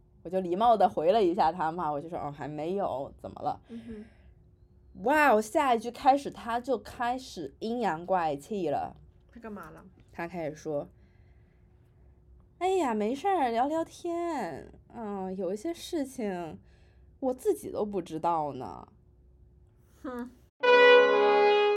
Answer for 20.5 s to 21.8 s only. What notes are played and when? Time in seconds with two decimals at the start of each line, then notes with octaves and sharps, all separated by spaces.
20.62 B2 G#3 C#4 B4
21.10 G#4